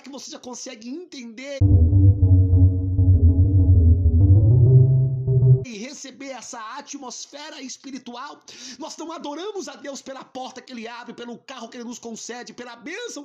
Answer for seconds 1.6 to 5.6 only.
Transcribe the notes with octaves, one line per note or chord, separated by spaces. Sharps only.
G2
E2
G2
F#2
F#2
F#2
E2
F#2
G2
F#2
E2
E2
G2
A2
B2
C3
C3
C3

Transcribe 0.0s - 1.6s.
que você já consegue entender